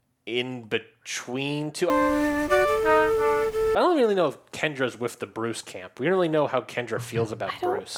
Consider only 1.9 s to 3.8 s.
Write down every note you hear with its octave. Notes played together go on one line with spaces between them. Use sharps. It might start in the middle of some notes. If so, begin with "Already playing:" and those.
Already playing: D4 C5
F#4 D5
A4
D#4
D4
A4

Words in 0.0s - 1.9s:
in between two.